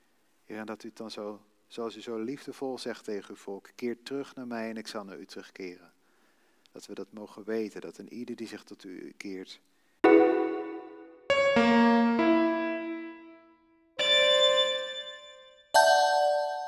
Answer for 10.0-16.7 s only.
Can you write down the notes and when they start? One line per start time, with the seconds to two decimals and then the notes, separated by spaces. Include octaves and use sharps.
10.04 E4 F#4 G#4 B4 F#5
11.30 C#5
11.56 A#3
12.19 E4
13.99 C5 D5 A6
15.74 D5 E5 F#5 A5 G6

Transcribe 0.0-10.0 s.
Heer, en dat u het dan zo Zoals u zo liefdevol zegt tegen uw volk, keer terug naar mij en ik zal naar u terugkeren. Dat we dat mogen weten, dat een ieder die zich tot u keert,